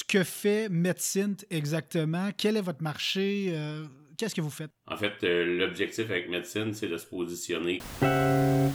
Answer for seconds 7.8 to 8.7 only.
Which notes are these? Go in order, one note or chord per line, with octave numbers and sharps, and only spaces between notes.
C#3 G4 C5 E5 F#5